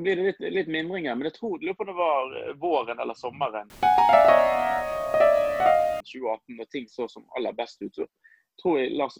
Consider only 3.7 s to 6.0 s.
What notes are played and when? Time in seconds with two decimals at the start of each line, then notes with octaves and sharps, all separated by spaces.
3.83 F#5 G#5
3.98 G#5 A#5
4.09 F5
4.13 D5 E5
4.25 E5
4.28 C#5 D#5
5.14 D#5
5.20 D5 E5
5.60 F#5
5.66 D#5 F5